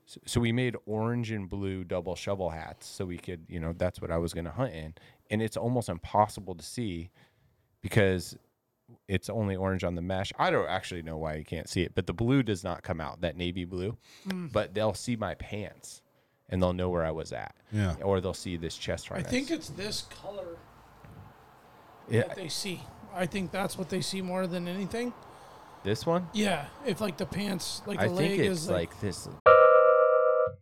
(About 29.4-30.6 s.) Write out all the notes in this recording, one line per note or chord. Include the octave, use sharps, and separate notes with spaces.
B4 C5 D#5 D6 E6 F6